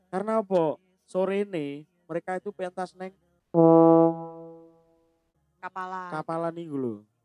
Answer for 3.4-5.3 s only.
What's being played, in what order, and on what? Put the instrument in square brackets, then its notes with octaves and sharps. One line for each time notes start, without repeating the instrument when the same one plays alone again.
[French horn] E3